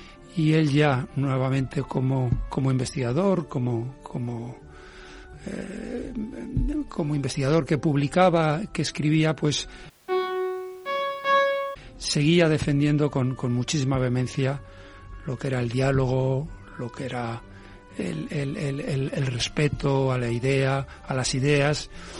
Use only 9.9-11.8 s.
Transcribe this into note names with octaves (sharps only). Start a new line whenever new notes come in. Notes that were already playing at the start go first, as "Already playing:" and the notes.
F#4
C#5
C#5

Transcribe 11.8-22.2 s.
seguía defendiendo con, con muchísima vehemencia lo que era el diálogo, lo que era el, el, el, respeto a la idea, a las ideas.